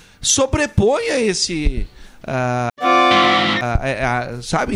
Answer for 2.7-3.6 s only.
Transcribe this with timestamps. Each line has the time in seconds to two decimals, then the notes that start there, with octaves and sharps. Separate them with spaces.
2.81 C4 F4 D5 F#5 D6
3.12 G#2 E3